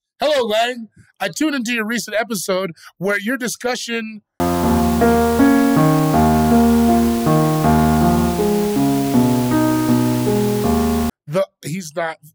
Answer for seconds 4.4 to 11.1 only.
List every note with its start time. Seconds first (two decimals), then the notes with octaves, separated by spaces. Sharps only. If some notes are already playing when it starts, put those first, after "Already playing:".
Already playing: F2 F3
4.63 D#2
5.01 A#3
5.39 C#4
5.76 D#3
6.14 D#2
6.51 A#3
6.88 F4
7.26 D#3
7.64 D#2
8.01 F3
8.39 G#3
8.76 C#3
9.14 B2
9.51 D#4
9.89 B2
10.26 G#3
10.64 D#2